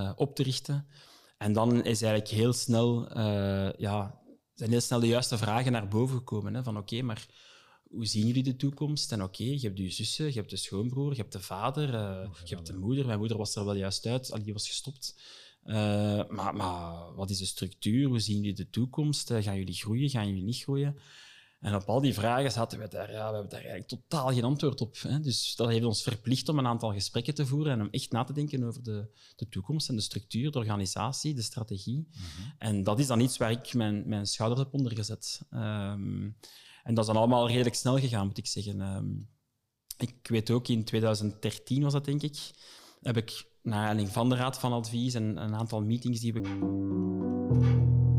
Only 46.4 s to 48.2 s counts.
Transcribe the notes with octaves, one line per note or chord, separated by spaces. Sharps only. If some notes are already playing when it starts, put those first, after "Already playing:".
Already playing: G2
G2
F#3
B3
E1
E1